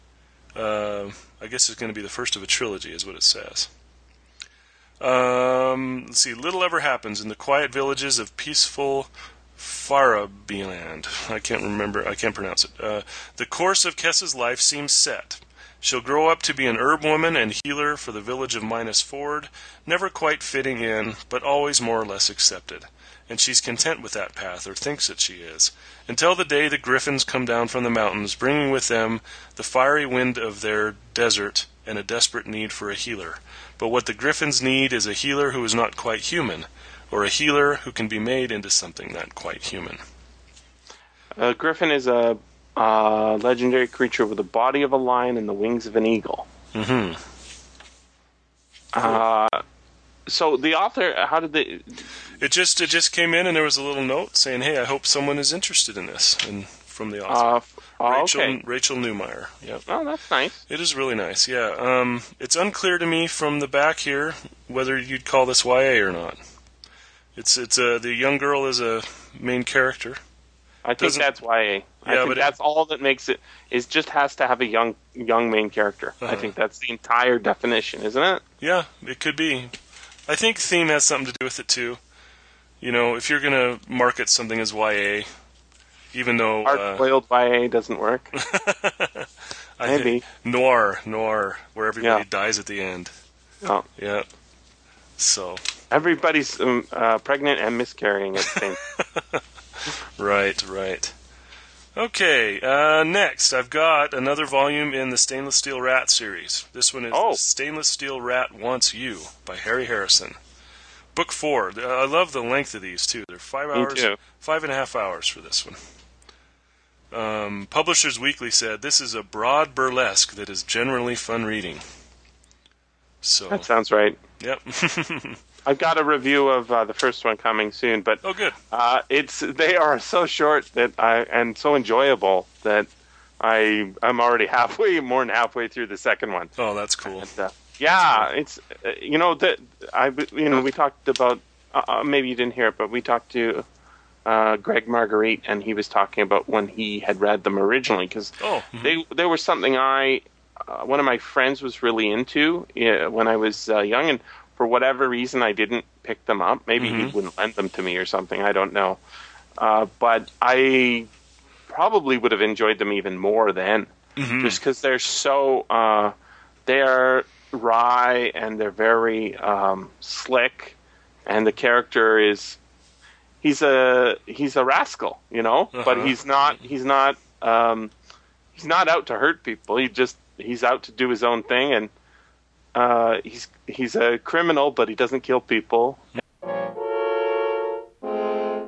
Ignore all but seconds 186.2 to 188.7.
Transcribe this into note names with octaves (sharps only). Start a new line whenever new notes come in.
G2 A#2 F3 G3 C#5
F4 F#4 A4 A#4 C#5
G#3 A3 C4 F4 G#4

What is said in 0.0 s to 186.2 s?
Uh, I guess it's going to be the first of a trilogy, is what it says. Um, let's see. Little ever happens in the quiet villages of peaceful Farabiland. I can't remember. I can't pronounce it. Uh, the course of Kessa's life seems set. She'll grow up to be an herb woman and healer for the village of Minas Ford, never quite fitting in, but always more or less accepted. And she's content with that path, or thinks that she is, until the day the griffins come down from the mountains, bringing with them the fiery wind of their desert and a desperate need for a healer. But what the griffins need is a healer who is not quite human, or a healer who can be made into something not quite human. A griffin is a uh, legendary creature with the body of a lion and the wings of an eagle. Mm-hmm. Uh, so the author, how did they? It just it just came in, and there was a little note saying, "Hey, I hope someone is interested in this." And from the author, Uh, oh, Rachel okay. Rachel Neumeier. Yep. Oh, that's nice. It is really nice, yeah. Um, it's unclear to me from the back here whether you'd call this YA or not. It's it's uh, the young girl is a main character. I think Doesn't- that's YA. I Yeah, think but it- that's all that makes it. Is just has to have a young young main character. I Uh-huh. think that's the entire definition, isn't it? Yeah, it could be. I think theme has something to do with it too. You know, if you're gonna market something as YA, even though Hard uh, YA doesn't work. I Maybe. think noir, noir, where everybody Yeah. dies at the end. Oh. Yeah. So Everybody's um, uh, pregnant and miscarrying at the same. Right, right. Okay, uh, next I've got another volume in the Stainless Steel Rat series. This one is Oh. Stainless Steel Rat Wants You by Harry Harrison. Book four. I love the length of these too. They're five hours, five and a half hours for this one. Um, Publishers Weekly said this is a broad burlesque that is generally fun reading. So, that sounds right. yep. I've got a review of uh, the first one coming soon, but oh, good. uh, it's they are so short that I and so enjoyable that I I'm already halfway, more than halfway through the second one. Oh, that's cool. And, uh, yeah, it's you know that I you know we talked about uh, uh, maybe you didn't hear it, but we talked to uh, Gregg Margarite, and he was talking about when he had read them originally because Oh, mhm. they they were something I uh, one of my friends was really into uh, when I was uh, young, and for whatever reason I didn't pick them up. Maybe he Mhm. wouldn't lend them to me or something. I don't know, uh, but I probably would have enjoyed them even more then Mhm. just because they're so uh, they're wry and they're very um, slick, and the character is he's a he's a rascal, you know, but Uh-huh. he's not he's not um, he's not out to hurt people. He just he's out to do his own thing, and uh, he's he's a criminal, but he doesn't kill people, Mhm.